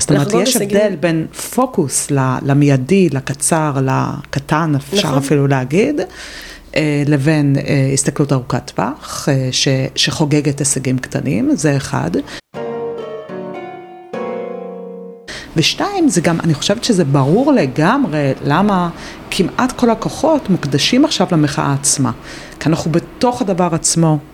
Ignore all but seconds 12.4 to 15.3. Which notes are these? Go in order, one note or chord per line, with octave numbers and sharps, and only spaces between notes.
D2 G2 G3 A#3 A#4
A4 C#5 D#5
A#2 D3 F#3
F4 F#5
F#3 A3 A#3 C4 B4 C#5